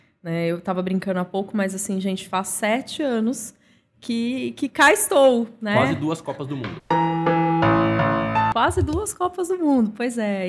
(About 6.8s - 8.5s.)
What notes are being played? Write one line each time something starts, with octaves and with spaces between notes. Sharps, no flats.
E3 A#5
E3
A1
A1
A5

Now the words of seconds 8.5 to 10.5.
Quase duas Copas do Mundo, pois é.